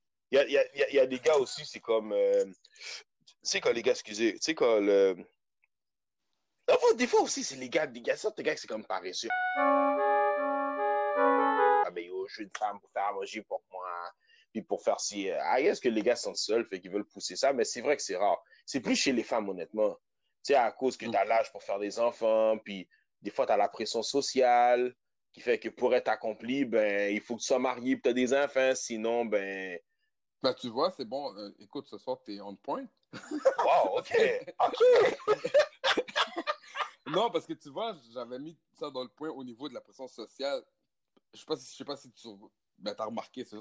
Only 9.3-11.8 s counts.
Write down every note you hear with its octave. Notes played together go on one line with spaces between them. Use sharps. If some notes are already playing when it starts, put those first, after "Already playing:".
Already playing: F#5
C#4 D5
G#4
C#4
G#4
C#4 B4
A4
G#4 B4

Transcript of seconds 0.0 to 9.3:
Il y a, y, a, y a des gars aussi, c'est comme. Euh, tu sais, quand les gars, excusez, tu sais, quand le. Des fois aussi, c'est les gars, des gars, certains gars, c'est comme paresseux.